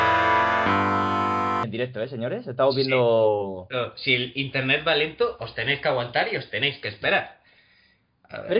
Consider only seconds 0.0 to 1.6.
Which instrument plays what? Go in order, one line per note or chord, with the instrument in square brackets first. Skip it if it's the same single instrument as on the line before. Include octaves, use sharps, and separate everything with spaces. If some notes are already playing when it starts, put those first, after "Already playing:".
Already playing: [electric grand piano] F2 A2 [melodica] E4 B4 D5 F5
[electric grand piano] G2 [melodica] B3 F4 A4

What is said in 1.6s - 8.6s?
en directo, ¿eh, señores? Estamos viendo... si el internet va lento, os tenéis que aguantar y os tenéis que esperar. Pero